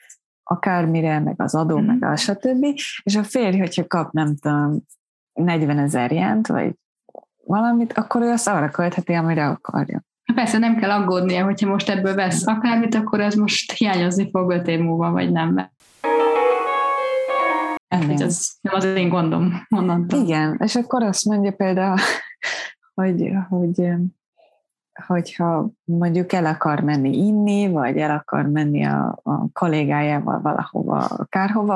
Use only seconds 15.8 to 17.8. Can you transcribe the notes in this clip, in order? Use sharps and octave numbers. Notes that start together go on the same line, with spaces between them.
C#4 D#4 A#4
G4 A4
F#4 G#4 B4
F#4 G#4
C#5
C5
F4 G4 C#5
E4 F#4
D#4 F4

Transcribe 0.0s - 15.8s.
akármire, meg az adó, mm. meg a stb. És a férj, hogyha kap, nem tudom, 40 ezer jent, vagy valamit, akkor ő azt arra költheti, amire akarja. Persze nem kell aggódnia, hogyha most ebből vesz akármit, akkor ez most hiányozni fog öt év múlva, vagy nem.